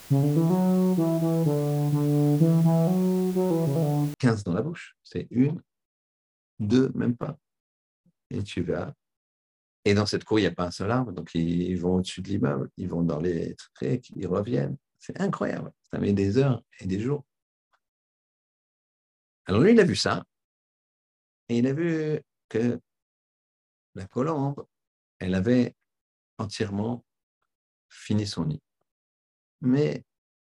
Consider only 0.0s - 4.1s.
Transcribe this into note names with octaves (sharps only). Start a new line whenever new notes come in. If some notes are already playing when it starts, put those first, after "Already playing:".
C#3
D3
E3
F#3
E3
E3
D3
D3
E3
E3
F#3
F#3
E3
C#3
E3
D3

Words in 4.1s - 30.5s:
15 dans la bouche. C'est une, deux, même pas. Et tu vas. Et dans cette cour, il n'y a pas un seul arbre. Donc, ils vont au-dessus de l'immeuble, ils vont dans les traits, ils reviennent. C'est incroyable. Ça met des heures et des jours. Alors, lui, il a vu ça. Et il a vu que la colombe, elle avait entièrement fini son nid. Mais,